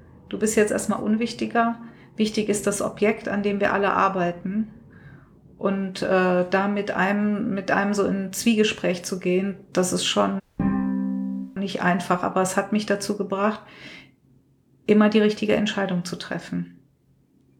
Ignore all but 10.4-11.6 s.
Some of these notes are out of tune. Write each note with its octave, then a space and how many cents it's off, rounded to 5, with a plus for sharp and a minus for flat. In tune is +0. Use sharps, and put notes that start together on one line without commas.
G3 +0 C4 +0